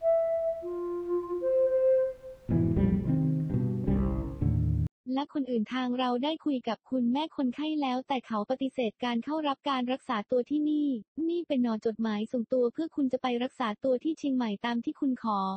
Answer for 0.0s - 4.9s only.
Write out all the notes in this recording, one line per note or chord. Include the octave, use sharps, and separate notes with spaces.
E5
F4
C5
C5
F1 G#2 B2 E3
B1 F2 A#2 G3
C3 D#3 C4
G2 B2
G1 C2 G3 C#4
D#2 A2 D3